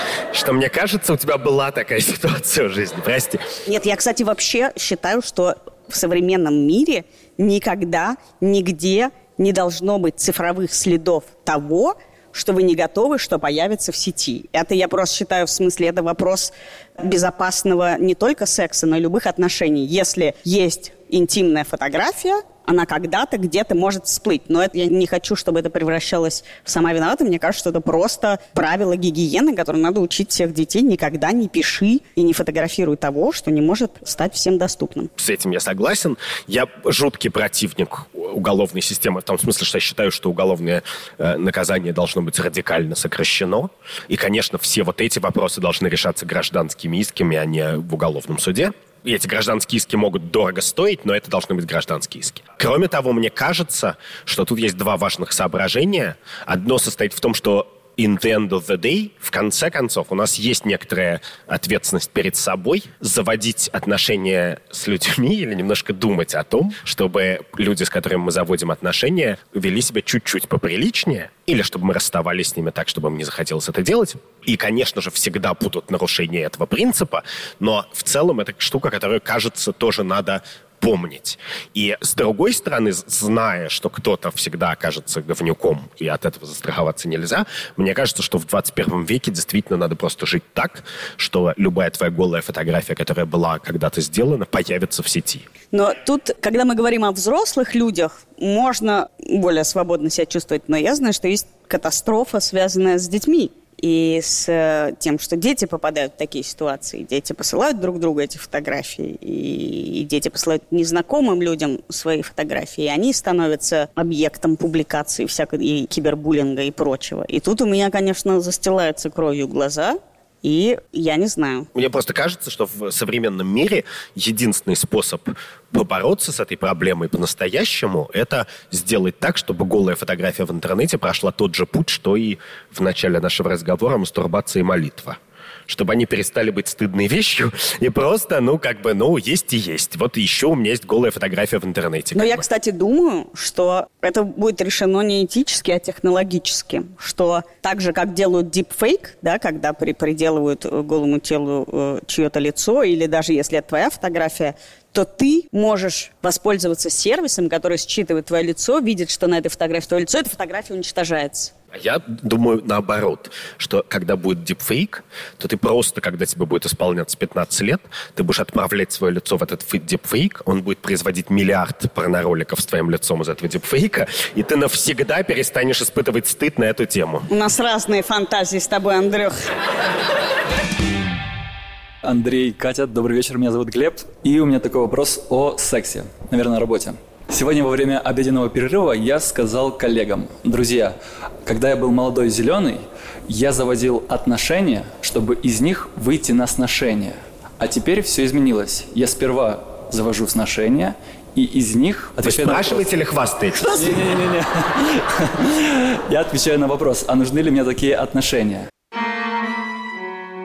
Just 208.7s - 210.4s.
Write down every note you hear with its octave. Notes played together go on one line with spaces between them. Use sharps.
A3 A#3
B5
F#3